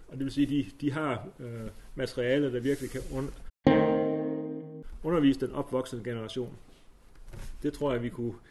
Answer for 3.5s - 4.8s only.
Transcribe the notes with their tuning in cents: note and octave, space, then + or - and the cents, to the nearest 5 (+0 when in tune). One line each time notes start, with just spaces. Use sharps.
D#3 +0 A3 +40 C4 +10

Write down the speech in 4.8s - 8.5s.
undervise den opvoksende generation. Det tror jeg, vi, kunne,